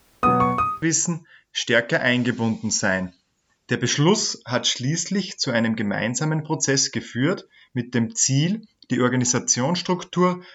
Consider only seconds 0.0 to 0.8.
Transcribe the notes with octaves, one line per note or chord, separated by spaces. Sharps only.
B2 F#3 B3 D#6
C#6
D#6